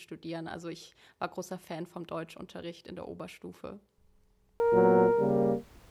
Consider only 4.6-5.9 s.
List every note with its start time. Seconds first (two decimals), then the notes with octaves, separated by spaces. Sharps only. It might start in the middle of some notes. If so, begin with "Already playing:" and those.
Already playing: A#4
4.72 A#2 F#3 B3
5.18 C#3 G3 A#3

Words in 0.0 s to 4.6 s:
studieren. Also ich war großer Fan vom Deutschunterricht in der Oberstufe